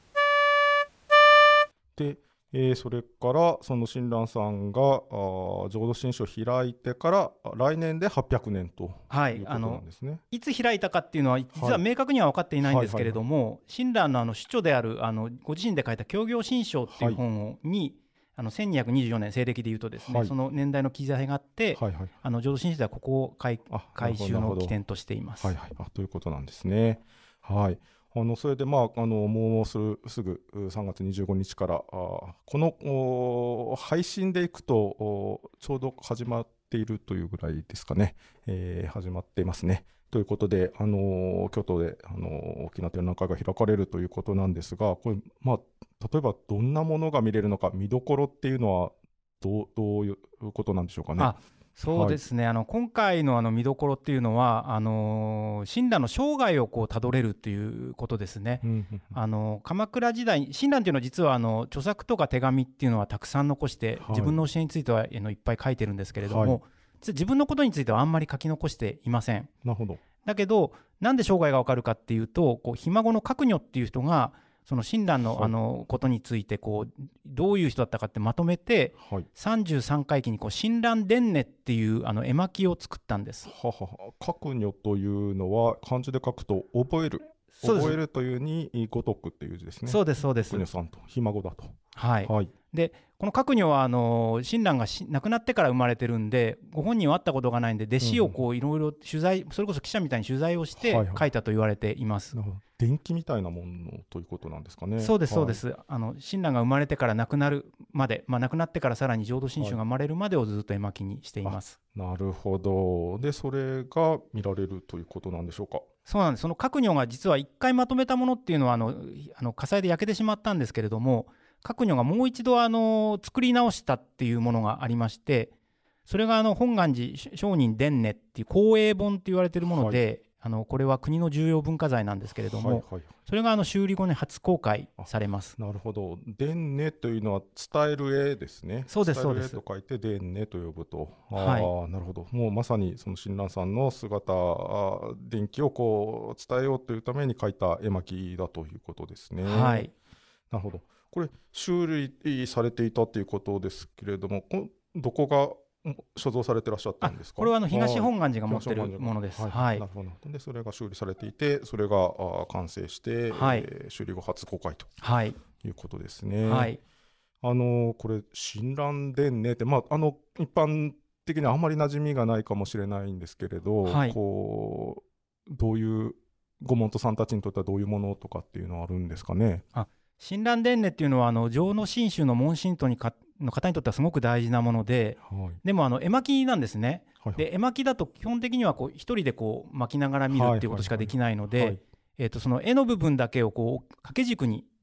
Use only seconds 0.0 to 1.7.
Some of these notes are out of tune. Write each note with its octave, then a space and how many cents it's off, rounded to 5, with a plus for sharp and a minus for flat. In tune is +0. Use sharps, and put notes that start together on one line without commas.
D5 -30
D5 +15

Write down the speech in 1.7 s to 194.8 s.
で、えーそれから、その親鸞さんが、浄土真宗を開いてから、あ来年で800年とはいい。うことなあのん、ですね。いつ開いたかっていうのは、実は明確には分かっていないんですけれども、親鸞のあの主著である、あの、ご自身で書いた教行新書っていう本をに、あの、1224年、西暦で言うとですね、はいその年代の記載があって、はいはい。あの、浄土真宗ではここを改あ改修なるほどの起点としています。はいはい。あ、ということなんですね。はい。あの、それで、まあ、あの、もうすぐ、すぐ、う3月25日から、あこの、お配信でいくと、おちょうど始まっているというぐらいですかね。えー始まっていますね。ということで、あの、京都で、あの、大きな展覧会が開かれるということなんですが、これ、まあ、例えばどんなものが見れるのか、見どころっていうのは、どう、どういうことなんでしょうかね。あそうですね。あの、今回のあの見どころっていうのは、あのー、親鸞の生涯をこう辿れるっていうことですね。あの、鎌倉時代、親鸞っていうのは実はあの、著作とか手紙っていうのはたくさん残して、はい自分の教えについてはあのいっぱい書いてるんですけれども、はい自分のことについてはあんまり書き残していません。なるほど。だけど、なんで生涯がわかるかっていうと、こう、ひ孫の角女っていう人が、その親鸞の、はいあの、ことについて、こう、どういう人だったかってまとめて、はい。33回忌に、こう、親鸞伝音っていう、あの、絵巻を作ったんです。ははは。角女というのは、漢字で書くと、覚える。覚えるというに、ごとくっていう字ですね。そうです、そうです角。女さんと、ひ孫だと。はい。はい。で、この角女は、あの、親鸞がし亡くなってから生まれてるんで、ご本人は会ったことがないんで、弟子をこう、いろいろ取材、それこそ記者みたいに取材をしてはいはい書いたと言われています。なるほど。電気みたいなものということなんですかね。そうです、そうではい。す。あの、親鸞が生まれてから亡くなるまで、まあ亡くなってからさらに浄土真宗が生まれるまでをずっと絵巻にしています。なるほど。で、それが見られるということなんでしょうか。そうなんです。その角女が実は一回まとめたものっていうのは、あの、あの火災で焼けてしまったんですけれども、角女がもう一度あの、作り直したっていうものがありまして、それがあの、本願寺商人伝ねっていう公営本って言われてるもので、あの、これは国の重要文化財なんですけれども、はいはい。それがあの、修理後に初公開されます。なるほど。伝ねというのは伝える絵ですね。そうですそうですと書いて伝ねと呼ぶと。あはいあ、なるほど。もうまさにその親鸞さんの姿、あー電気をこう伝えようというために書いた絵巻だということですね。はい。なるほど。これ、修理されていたということですけれども、こどこがん所蔵されてらっしゃったんですか？これはあの、東はい本願寺が持ってるものです。は。はいいな。るほど。で、それが修理されていて、それがあー完成して、はいえー修理後初公開とはい。いうことですね。はい。あの、これ、親鸞伝ねって、まあ、あの、一般的にはあまり馴染みがないかもしれないんですけれど、はいこう、どういう、ご門徒さんたちにとってはどういうものとかっていうのはあるんですかね？親鸞伝音っていうのは、あの、浄土真宗の門信徒にかの方にとってはすごく大事なもので、はい。でもあの、絵巻なんですね。はい。で、絵巻だと基本的にはこう、一人でこう、巻きながら見るっていうことしかできないので、はいえっ、と、その絵の部分だけをこう、掛け軸に